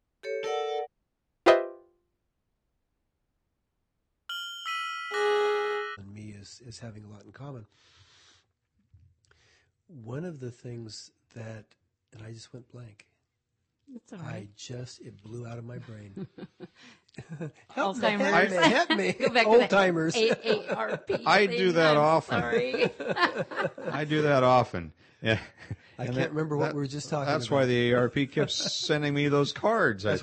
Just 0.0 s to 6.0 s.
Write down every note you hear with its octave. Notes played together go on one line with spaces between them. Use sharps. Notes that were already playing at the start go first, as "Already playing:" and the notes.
G4 A4 C#5
A4 A#4 D5 F#5
F4 G4 B4 C5 D#5 E5
F6 F#7 G7
E6 B6 D#7
G#4 D6 F#6 A#6